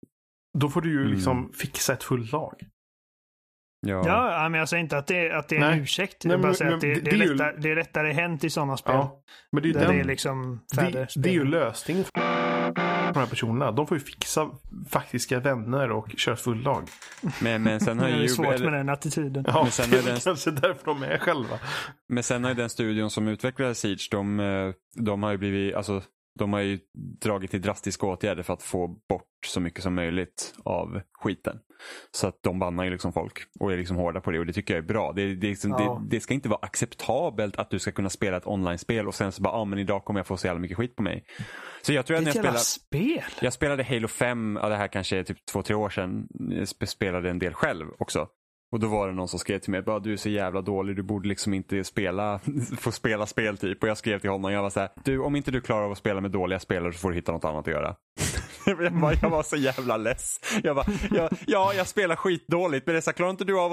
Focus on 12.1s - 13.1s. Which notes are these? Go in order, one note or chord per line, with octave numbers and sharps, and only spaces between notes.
F3 B3 D5
F3 G3 D4 F5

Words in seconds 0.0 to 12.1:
Då får du ju Mm. liksom fixa ett fullt lag. Ja. Ja, men jag säger inte att det, att det är en Nej. ursäkt. Nej, jag bara men- säger men att det, det- det, är är ju- lättare, det är lättare hänt i sådana spel. Ja. Men det är ju Där den, det är liksom det, det är ju lösningen för